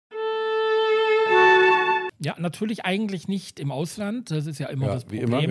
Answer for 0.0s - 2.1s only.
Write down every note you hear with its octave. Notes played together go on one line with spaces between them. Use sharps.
A4
F#4 A5